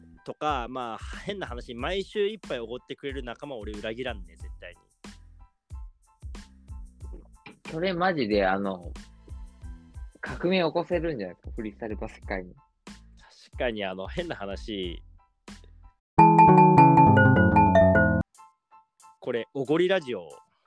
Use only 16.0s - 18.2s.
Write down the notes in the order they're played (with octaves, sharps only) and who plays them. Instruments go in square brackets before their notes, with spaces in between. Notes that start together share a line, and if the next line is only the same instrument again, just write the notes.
[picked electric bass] E3 G#3 [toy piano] A5
[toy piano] A5
[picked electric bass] D#3 F#3
[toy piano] A5
[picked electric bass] C#3 E3 [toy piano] A5
[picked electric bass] C#3 [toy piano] A5
[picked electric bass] G#2 C3
[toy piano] C5
[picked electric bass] C3
[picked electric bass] F#2 A2 [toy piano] C5
[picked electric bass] E2 G#2 [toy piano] A5
[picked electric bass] F#2
[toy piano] E5
[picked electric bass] F#2
[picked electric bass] E2 G#2 [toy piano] C5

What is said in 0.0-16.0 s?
とか、まあ、変な話、毎週一杯おごってくれる仲間を俺裏切らんね、絶対に。それマジで、あの、革命起こせるんじゃないですか、フリースタイルバスケ界に。確かに、あの、変な話、